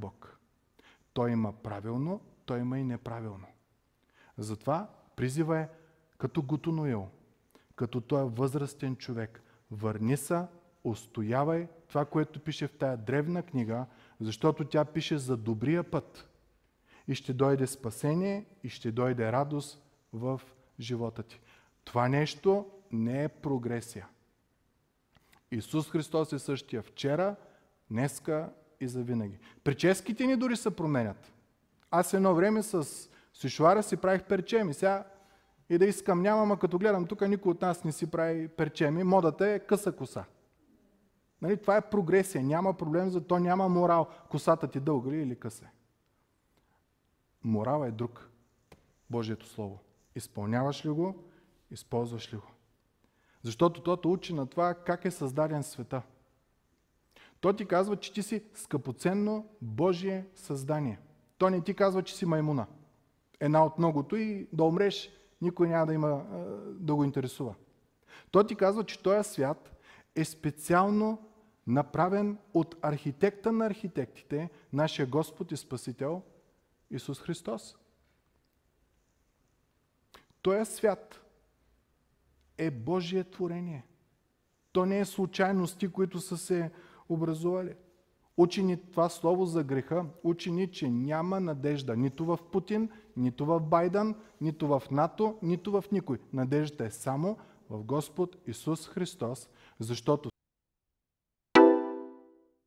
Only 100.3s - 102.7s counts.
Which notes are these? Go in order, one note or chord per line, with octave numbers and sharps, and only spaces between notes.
C4 E4 G4 B4 A5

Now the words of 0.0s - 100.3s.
Бог. Той има правилно, той има и неправилно. Затова призива е като Гутуноил, като той е възрастен човек. Върни се, устоявай това, което пише в тая древна книга, защото тя пише за добрия път. И ще дойде спасение, и ще дойде радост в живота ти. Това нещо не е прогресия. Исус Христос е същия вчера, днеска и завинаги. Прическите ни дори се променят. Аз едно време с сишуара си правих перчеми. Сега и да искам нямам, а като гледам тук, никой от нас не си прави перчеми. Модата е къса коса. Нали, това е прогресия. Няма проблем, за то няма морал. Косата ти дълга ли или къса? Морал е друг. Божието Слово. Изпълняваш ли го, използваш ли го? Защото то учи на това как е създаден света. То ти казва, че ти си скъпоценно Божие създание. То не ти казва, че си маймуна. Една от многото и да умреш, никой няма да има да го интересува. То ти казва, че този свят е специално направен от архитекта на архитектите, нашия Господ и Спасител Исус Христос. Той свят е Божие творение. То не е случайности, които са се образували. Учи ни това слово за греха, учи ни, че няма надежда нито в Путин, нито в Байдан, нито в НАТО, нито в никой. Надеждата е само в Господ Исус Христос, защото